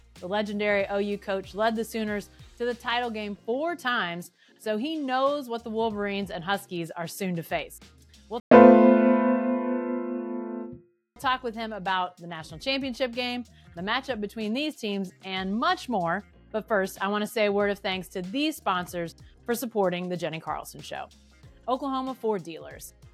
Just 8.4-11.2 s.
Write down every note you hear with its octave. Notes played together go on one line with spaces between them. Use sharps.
A3 B3 F4 B4 C5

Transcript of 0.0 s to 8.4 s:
The legendary OU coach led the Sooners to the title game four times, so he knows what the Wolverines and Huskies are soon to face. We'll